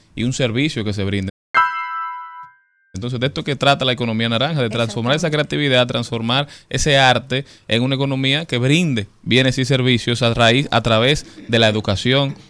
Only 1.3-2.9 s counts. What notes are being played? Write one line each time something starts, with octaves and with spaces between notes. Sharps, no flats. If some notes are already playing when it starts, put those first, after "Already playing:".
B5 E6 F#6 G6 C7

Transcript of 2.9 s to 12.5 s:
Entonces, de esto que trata la economía naranja, de transformar esa creatividad, transformar ese arte en una economía que brinde bienes y servicios a raíz, a través de la educación,